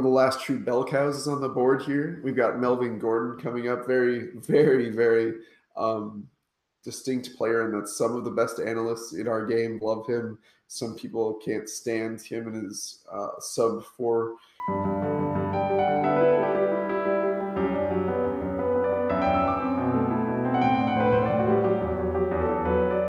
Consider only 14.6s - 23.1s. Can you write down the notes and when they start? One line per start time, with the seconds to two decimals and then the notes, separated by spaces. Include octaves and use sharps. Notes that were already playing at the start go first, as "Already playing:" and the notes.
Already playing: B5
14.68 G2
14.85 G2
15.02 D3
15.19 G2
15.35 G2
15.53 G3 G5
15.70 G3
15.79 F#5
15.88 D3
16.04 B3 E5
16.16 E4 B4
16.29 A4
16.38 G3 G4
16.54 G3 G4
16.72 E4
16.89 E4
17.05 G3
17.23 G3
17.40 G3
17.56 F#2 G4
17.74 D4
17.91 F#3
18.08 B3
18.25 F#2
18.41 F#2
18.59 B3 B4
18.75 B3
18.84 D5
18.92 B3
19.10 F#2 E5
19.22 G5
19.27 F#2
19.34 E6
19.43 F#2 D6
19.60 C4
19.77 B2
19.94 A3
20.11 E4
20.28 B2
20.45 C4
20.54 F#5
20.61 A2 G5
20.75 D4 G5
20.87 F#5
20.95 A2 C5
21.00 B4
21.12 A2 C5
21.25 A2 D5
21.39 F#4
21.47 G3 G4
21.64 F#3 G4
21.81 E2
21.98 F#3
22.14 F#3 G4
22.31 E2
22.40 A4
22.49 E2
22.65 F#3 B4
22.91 D5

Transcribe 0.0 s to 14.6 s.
of the last true bell cows is on the board here. We've got Melvin Gordon coming up. Very, very, very um, distinct player, and that's some of the best analysts in our game love him. Some people can't stand him and his uh, sub four